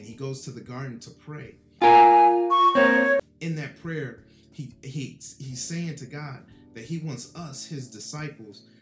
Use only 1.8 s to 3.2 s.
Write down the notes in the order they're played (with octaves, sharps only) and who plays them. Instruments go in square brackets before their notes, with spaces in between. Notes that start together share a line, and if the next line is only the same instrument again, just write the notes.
[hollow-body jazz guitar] F4 A#4 [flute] G#5
[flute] C#6
[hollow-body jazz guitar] A#3 C4 [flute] C#5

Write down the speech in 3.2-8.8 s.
In that prayer, he, he he's saying to God that he wants us, his disciples,